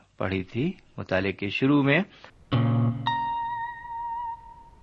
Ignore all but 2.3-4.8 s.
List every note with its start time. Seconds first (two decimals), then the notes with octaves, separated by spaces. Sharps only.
2.53 A#2 C#3
3.07 A#5